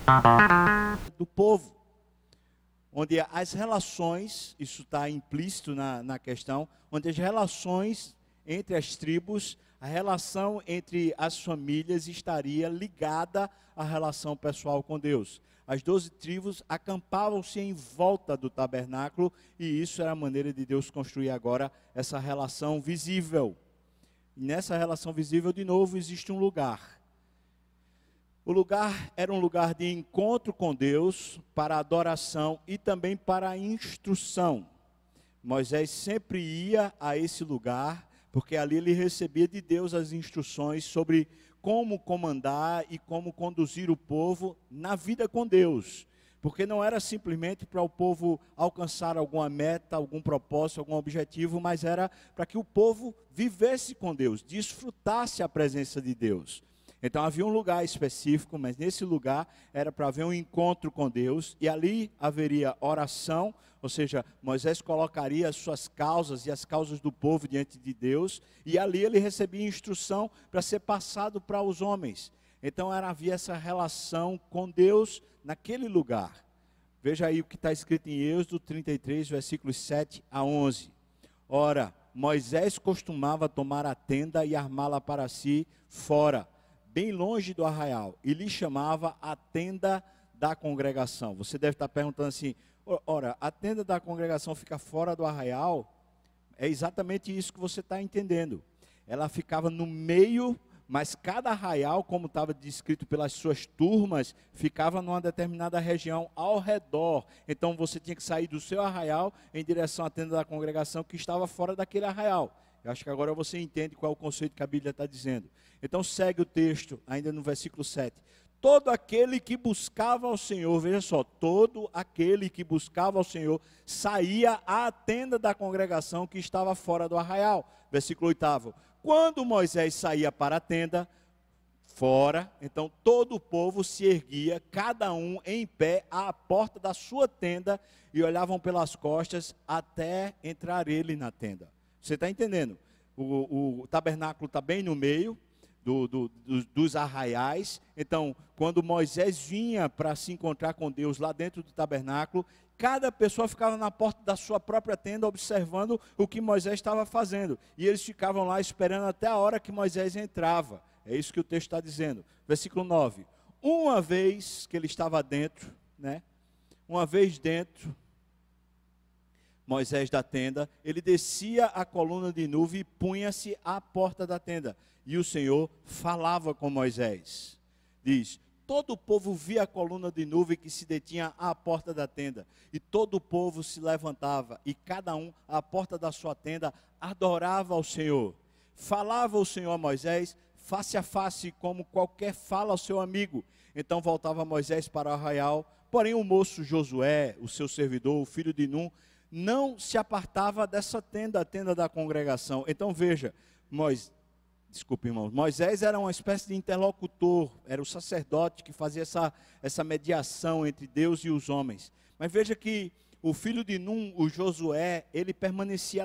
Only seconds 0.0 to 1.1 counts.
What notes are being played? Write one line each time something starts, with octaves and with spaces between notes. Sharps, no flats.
C3
A#2
G#3
F3
G#3